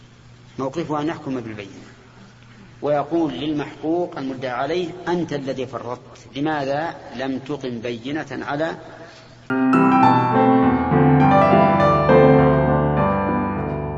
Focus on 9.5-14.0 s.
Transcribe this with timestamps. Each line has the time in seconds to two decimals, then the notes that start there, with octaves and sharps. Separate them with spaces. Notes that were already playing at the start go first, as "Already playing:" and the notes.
Already playing: C3 F6
9.73 E3 G3 E6
9.92 G5
10.02 B2 A5
10.32 A3 C4
10.62 E2
10.91 D3 F3 C4
11.20 G2 G5
11.31 D5
11.41 E5
11.50 E3 G3 F5
11.80 D2 D5
12.09 D3 F3 A3 C4 C5
12.38 D2
12.67 D3 A3 D4
12.97 G2 D5
13.27 E3 B3 D4
13.56 D2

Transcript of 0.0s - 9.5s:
موقفه أن يحكم بالبينة. ويقول للمحقوق المدعى عليه أنت الذي فرطت. لماذا لم تقم بينة على